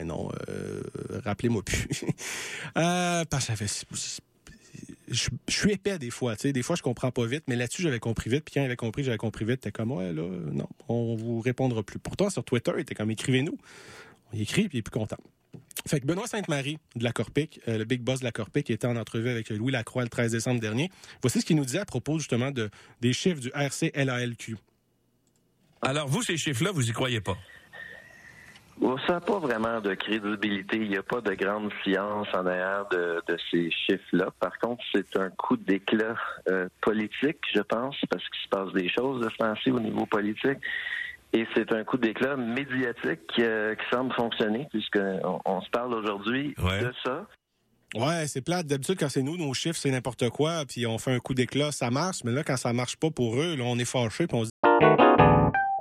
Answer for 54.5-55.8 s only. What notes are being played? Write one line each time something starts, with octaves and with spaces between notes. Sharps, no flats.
D4 F4 A#4
D#3 A3 F#4 B4
B3 C#4 D#4 F4 F#4 G#4
A1 D2 B3 D4 G#4 D5
G5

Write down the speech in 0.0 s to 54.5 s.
non, euh, rappelez-moi plus. euh, parce que j'avais, je, je suis épais des fois, tu sais, des fois je comprends pas vite, mais là-dessus j'avais compris vite, puis quand il avait compris, j'avais compris vite, t'es comme ouais là, non, on vous répondra plus. Pourtant sur Twitter, il était comme écrivez-nous. On y écrit, puis il est plus content. Fait que Benoît Sainte-Marie de la Corpic, euh, le big boss de la Corpic, était en entrevue avec Louis Lacroix le 13 décembre dernier. Voici ce qu'il nous disait à propos justement de des chiffres du RCLALQ. Alors, vous, ces chiffres-là, vous y croyez pas? Ça n'a pas vraiment de crédibilité. Il n'y a pas de grande science en arrière de, de ces chiffres-là. Par contre, c'est un coup d'éclat euh, politique, je pense, parce qu'il se passe des choses de ce au niveau politique. Et c'est un coup d'éclat médiatique euh, qui semble fonctionner, puisqu'on on se parle aujourd'hui Ouais. de ça. Ouais, c'est plate. D'habitude, quand c'est nous, nos chiffres, c'est n'importe quoi, puis on fait un coup d'éclat, ça marche. Mais là, quand ça marche pas pour eux, là, on est fâché, puis on se